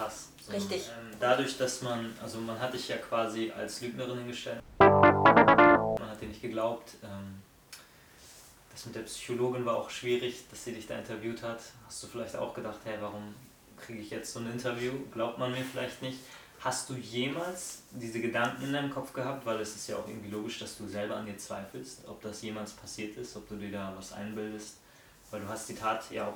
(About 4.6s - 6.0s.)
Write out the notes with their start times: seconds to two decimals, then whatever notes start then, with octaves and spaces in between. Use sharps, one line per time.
4.80 G2 D3 E4 G4
5.03 D4 F4
5.25 A2 E3 C#4 E4
5.36 A#3 D4
5.48 C#4 E4
5.58 D4 F4
5.70 A2 E3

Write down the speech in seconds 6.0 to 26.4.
man hat dir nicht geglaubt. Ähm, das mit der Psychologin war auch schwierig, dass sie dich da interviewt hat. Hast du vielleicht auch gedacht, hey, warum kriege ich jetzt so ein Interview? Glaubt man mir vielleicht nicht. Hast du jemals diese Gedanken in deinem Kopf gehabt, weil es ist ja auch irgendwie logisch, dass du selber an dir zweifelst, ob das jemals passiert ist, ob du dir da was einbildest, weil du hast die Tat ja auch